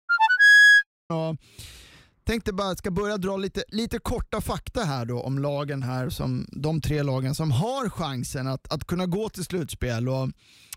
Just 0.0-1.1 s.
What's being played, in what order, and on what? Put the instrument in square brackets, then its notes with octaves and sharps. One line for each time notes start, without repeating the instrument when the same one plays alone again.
[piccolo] F6
A5
F#6
G#6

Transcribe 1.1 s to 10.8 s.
Och tänkte bara att jag ska börja dra lite, lite korta fakta här då om lagen här, som, de tre lagen som har chansen att, att kunna gå till slutspel. Och